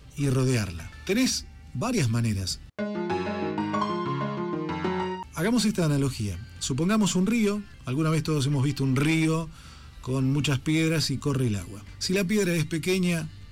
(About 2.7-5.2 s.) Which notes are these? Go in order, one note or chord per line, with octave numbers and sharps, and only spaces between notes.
G#3
F3
F#2 G#5
G#3
D#3
G#2 A#5
G#3 C#6
C6
F3
C#3
G#3
F3
D#3
F2
F#3
A#5